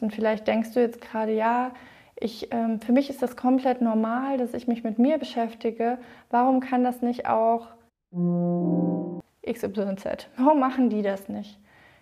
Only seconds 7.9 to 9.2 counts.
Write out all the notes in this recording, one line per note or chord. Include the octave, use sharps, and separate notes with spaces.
F3
B2 F3 G3 D4 D#4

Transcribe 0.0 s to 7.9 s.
Und vielleicht denkst du jetzt gerade, ja, ich, ähm, für mich ist das komplett normal, dass ich mich mit mir beschäftige. Warum kann das nicht auch